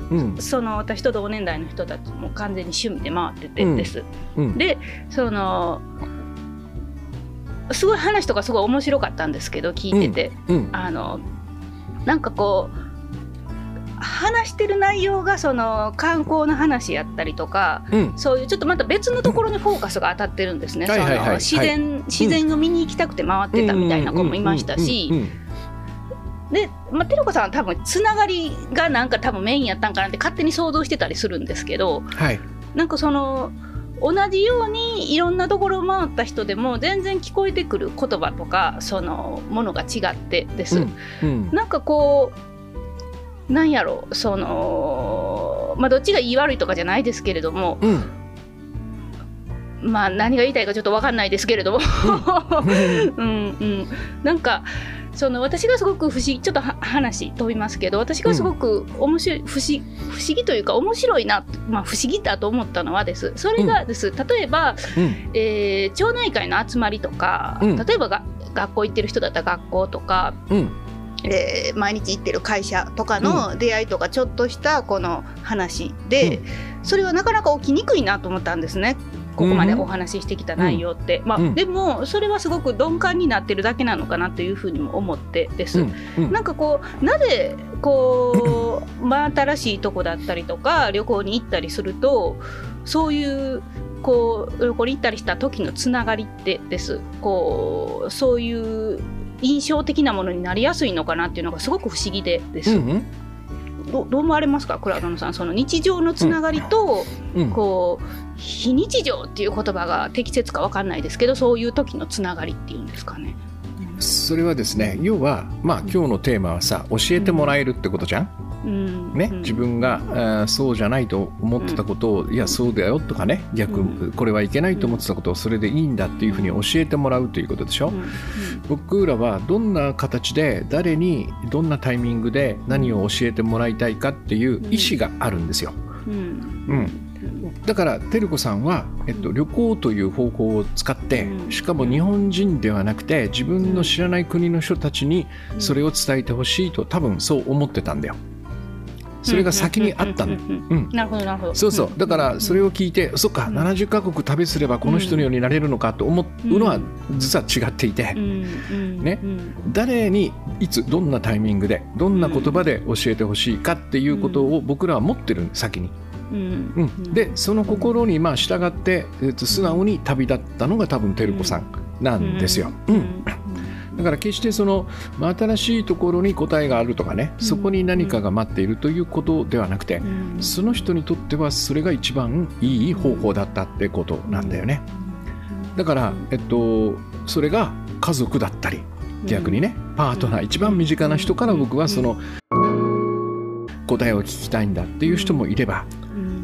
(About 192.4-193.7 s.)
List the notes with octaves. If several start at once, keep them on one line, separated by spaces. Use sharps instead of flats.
A#2 F3 G#3 C#6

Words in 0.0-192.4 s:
うん。その私と同年代の人たちも完全に趣味で回っててです。うん。でそのすごい話とかすごい面白かったんですけど聞いてて、うん。あのなんかこう話してる内容がその観光の話やったりとかうん。そういうちょっとまた別のところにフォーカスが当たってるんですね。その自然、自然を見に行きたくて回ってたみたいな子もいましたし、で、まあ、てるこさんは多分つながりがなんか多分メインやったんかなって勝手に想像してたりするんですけどはい。なんかその同じようにいろんなところを回った人でも全然聞こえてくる言葉とかそのものが違ってです。うん。うん。なんかこうなんやろそのまあどっちがいい悪いとかじゃないですけれどもうん。まあ何が言いたいかちょっと分かんないですけれども。うん。うんなんかその私がすごく不思議ちょっとは話飛びますけど私がすごく面白い、不思不思議というか面白いな、まあ、不思議だと思ったのはです。それがです、例えば、うん。えー町内会の集まりとか、うん。例えばが学校行ってる人だったら学校とかうんえー毎日行ってる会社とかの出会いとかちょっとしたこの話で、それはなかなか起きにくいなと思ったんですね。ここまでお話ししてきた内容って、まあうん。でもそれはすごく鈍感になってるだけなのかなというふうにも思ってです、うん。うん。なんかこうなぜこう真新しいとこだったりとか旅行に行ったりするとそういうこう旅行に行ったりした時のつながりってです。こうそういう印象的なものになりやすいのかなっていうのがすごく不思議でです。うんうん。どどう思われますか？倉野さんその日常のつながりと、うん。こう非日常っていう言葉が適切かわかんないですけどそういう時のつながりっていうんですかね。それはですね要はまあ今日のテーマはさ教えてもらえるってことじゃん？ね、うん。自分が、そうじゃないと思ってたことを、いやそうだよとかね逆、うん。これはいけないと思ってたことをそれでいいんだっていうふうに教えてもらうということでしょ、うん。僕らはどんな形で誰にどんなタイミングで何を教えてもらいたいかっていう意思があるんですよ。うん。うん、だから照子さんは、えっと、旅行という方法を使ってうん。しかも日本人ではなくて自分の知らない国の人たちにそれを伝えてほしいと多分そう思ってたんだよ。それが先にあったんなるほどなるほど。そうそう。だからそれを聞いて、そっかうん70カ国旅すればこの人のようになれるのかと思うのは 実は違っていて、ねうん誰にいつどんなタイミングでどんな言葉で教えてほしいかっていうことを僕らは持ってる先に。うん。うん、でその心にまあ従って、えっと、素直に旅立ったのが多分照子さんなんですよ。うんだから決してその、まあ、新しいところに答えがあるとかね、うん。そこに何かが待っているということではなくて、うん。その人にとってはそれが一番いい方法だったってことなんだよね。だから、えっと、それが家族だったり逆にねパートナー一番身近な人から僕はその